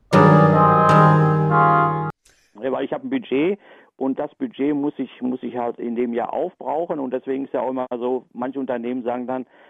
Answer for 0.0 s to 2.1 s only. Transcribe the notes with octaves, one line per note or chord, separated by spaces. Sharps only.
G2 D#3 F#3 G#4 D5
C4 D#5 G#5
D#3 G3
C#4 F4 G#4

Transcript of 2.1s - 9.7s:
Ja, weil ich habe ein Budget und das Budget muss ich muss ich halt in dem Jahr aufbrauchen und deswegen ist ja auch immer so, manche Unternehmen sagen dann,